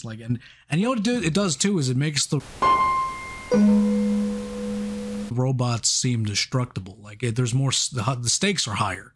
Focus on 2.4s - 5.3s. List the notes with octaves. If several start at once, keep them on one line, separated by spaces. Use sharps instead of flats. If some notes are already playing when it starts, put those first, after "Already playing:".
C6
G#3 B4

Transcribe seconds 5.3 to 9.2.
robots seem destructible. Like it, there's more the, the stakes are higher.